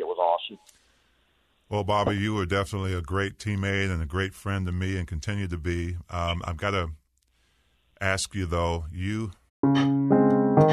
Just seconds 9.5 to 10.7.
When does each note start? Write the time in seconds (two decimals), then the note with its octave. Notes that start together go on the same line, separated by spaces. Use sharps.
9.63 C#3
10.10 G#3 C4
10.57 D#3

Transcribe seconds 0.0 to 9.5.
it was awesome. Well, Bobby, you were definitely a great teammate and a great friend to me, and continue to be. Um, I've got to ask you though. You